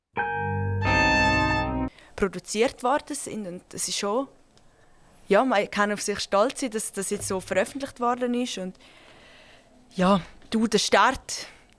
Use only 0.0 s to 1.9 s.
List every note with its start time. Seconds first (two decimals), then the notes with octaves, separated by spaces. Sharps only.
0.17 G1 A#4 G#5 G6
0.85 B1 C4 D#4 A5